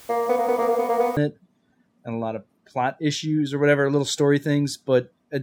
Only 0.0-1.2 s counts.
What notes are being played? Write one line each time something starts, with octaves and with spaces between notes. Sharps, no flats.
A#3
B3
A#3
B3
A#3
A#3
B3
A#3
B3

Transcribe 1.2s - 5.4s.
it and a lot of plot issues or whatever, little story things. But uh,